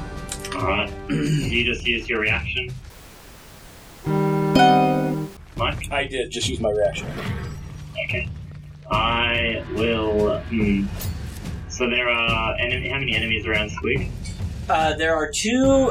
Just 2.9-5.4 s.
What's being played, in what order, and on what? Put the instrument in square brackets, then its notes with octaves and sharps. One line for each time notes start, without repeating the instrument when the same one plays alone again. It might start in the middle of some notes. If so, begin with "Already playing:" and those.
[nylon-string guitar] D#3 [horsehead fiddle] G3
[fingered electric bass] B3 C4 [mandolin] D#5 F#5